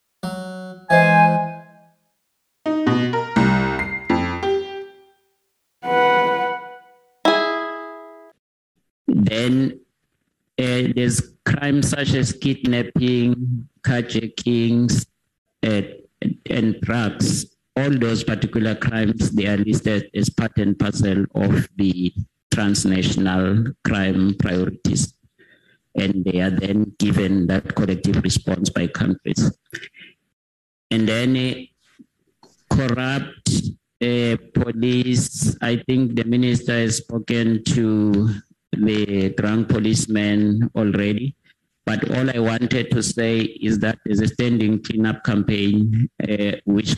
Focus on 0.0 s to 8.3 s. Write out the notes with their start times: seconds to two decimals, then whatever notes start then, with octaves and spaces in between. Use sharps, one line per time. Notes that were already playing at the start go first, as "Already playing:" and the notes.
0.23 F#3
0.90 E3 G#3 C5 G#5
2.66 D#4
2.87 B2
3.13 A#4
3.36 C2
3.79 C7
4.10 F2
4.43 G4
5.86 B4 F#5
7.25 E4 G#4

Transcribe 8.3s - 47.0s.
Then uh, there's crimes such as kidnapping, carjackings, uh, and drugs. All those particular crimes, they are listed as part and parcel of the transnational crime priorities. and they are then given that collective response by countries. And then uh, corrupt uh, police, I think the minister has spoken to the drunk policemen already. But all I wanted to say is that there's a standing cleanup campaign uh, which